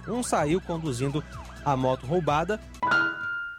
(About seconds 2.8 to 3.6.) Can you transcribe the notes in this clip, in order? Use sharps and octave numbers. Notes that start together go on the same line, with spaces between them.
B5 F6 F#6